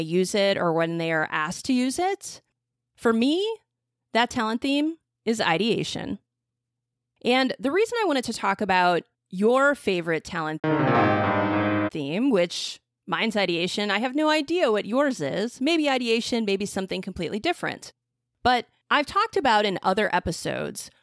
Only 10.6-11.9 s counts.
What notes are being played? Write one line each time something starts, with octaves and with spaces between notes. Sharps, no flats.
D#3
D3
C3
A#2
G#2 A#3 D#4 G4
G2
G#2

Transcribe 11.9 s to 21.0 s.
theme, which mine's ideation, I have no idea what yours is. Maybe ideation, maybe something completely different. But I've talked about in other episodes